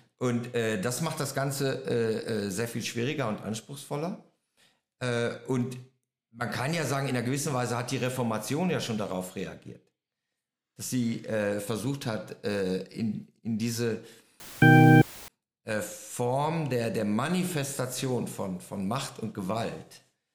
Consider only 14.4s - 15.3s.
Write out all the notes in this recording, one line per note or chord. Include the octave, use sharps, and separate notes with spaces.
B2 D#3 G5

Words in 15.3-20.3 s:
äh, Form der, der Manifestation von, von Macht und Gewalt